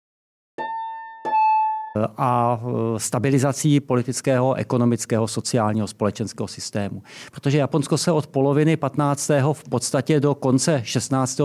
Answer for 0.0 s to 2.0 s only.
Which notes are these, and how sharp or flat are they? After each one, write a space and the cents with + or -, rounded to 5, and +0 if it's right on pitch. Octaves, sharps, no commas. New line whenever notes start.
A5 +35
A5 -20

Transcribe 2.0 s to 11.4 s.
a eh, stabilizací politického, ekonomického, sociálního, společenského systému. Protože Japonsko se od poloviny 15. v podstatě do konce 16.